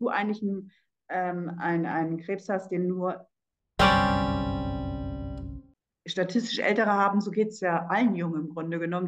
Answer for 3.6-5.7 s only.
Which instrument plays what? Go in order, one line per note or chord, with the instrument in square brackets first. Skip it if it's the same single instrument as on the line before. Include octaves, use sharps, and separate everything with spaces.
[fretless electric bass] G1 C2 F#2 [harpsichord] G3 [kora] C4 C#4 D5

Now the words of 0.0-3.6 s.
du eigentlich einen, ähm, einen, einen Krebs hast, den nur